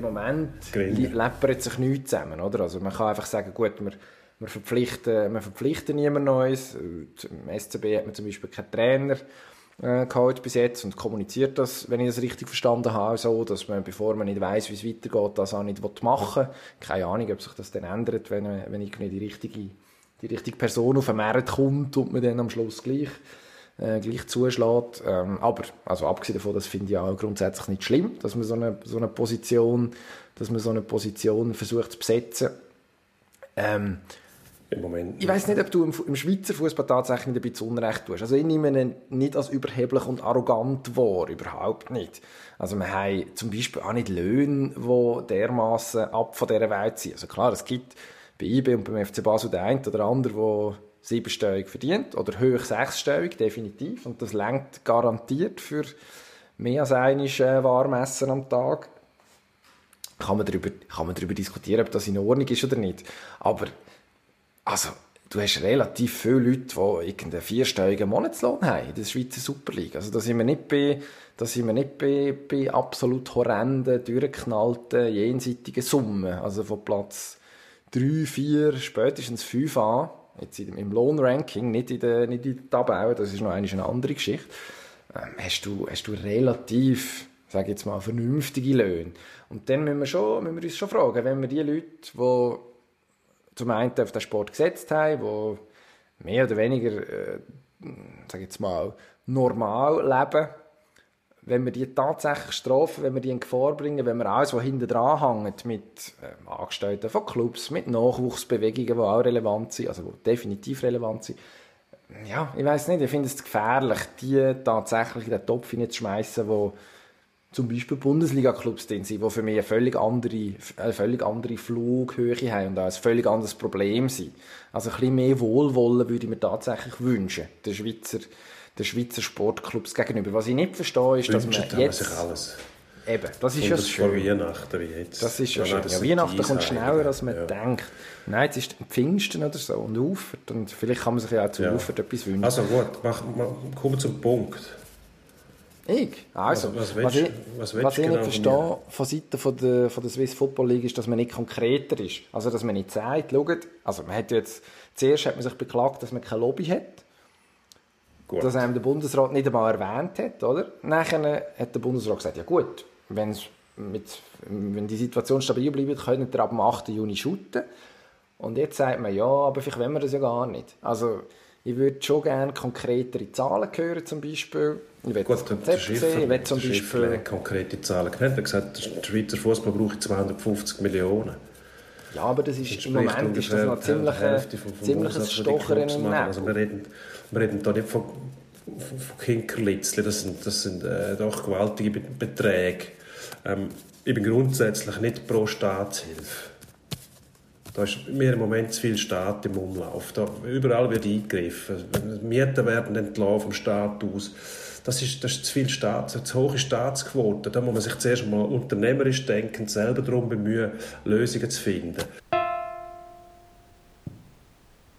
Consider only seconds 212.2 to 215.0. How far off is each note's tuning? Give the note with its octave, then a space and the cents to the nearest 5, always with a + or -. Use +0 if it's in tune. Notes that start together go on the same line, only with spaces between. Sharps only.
F4 +0 E5 +0